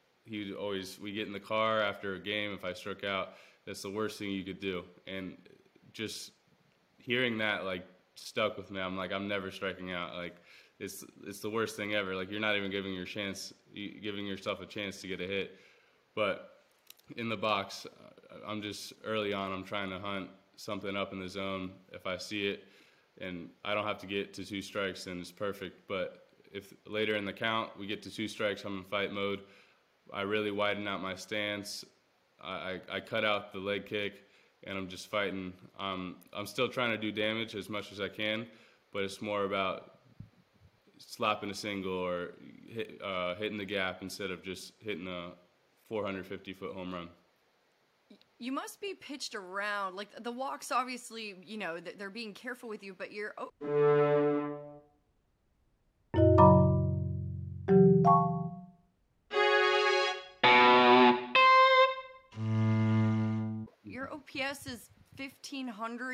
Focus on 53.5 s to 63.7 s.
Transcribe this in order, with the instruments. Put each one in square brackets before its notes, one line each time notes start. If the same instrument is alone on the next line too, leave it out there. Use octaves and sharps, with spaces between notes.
[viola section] D3
[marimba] F#2 A#2 E4 F#4 D#5
C#3 F#3 D#5 A#5 B5 D6
C#3 E3 F#3 G4
F5 G5 A5 C#6
[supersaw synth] F#4 C#5 G#5 [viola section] G#4
[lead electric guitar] B2
C5
[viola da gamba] A2